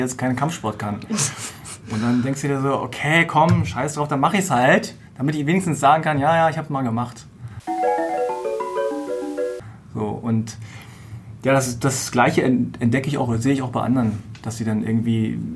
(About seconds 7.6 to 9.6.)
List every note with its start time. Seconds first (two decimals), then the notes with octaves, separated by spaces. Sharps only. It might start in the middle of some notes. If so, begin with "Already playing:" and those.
7.67 E4 F#5
7.78 F#5
7.83 B4 D5 G#5
7.98 E4 E5
8.09 F#5
8.14 B4 D5
8.29 F#4 A5
8.44 A4 C#5
8.60 F#4 B5
8.76 A4 C#5
8.91 D4
9.07 F#4 B4 D5
9.22 D4
9.38 F#4 B4 D5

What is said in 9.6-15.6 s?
So, und ja, das, das Gleiche ent- entdecke ich auch, oder sehe ich auch bei anderen, dass sie dann irgendwie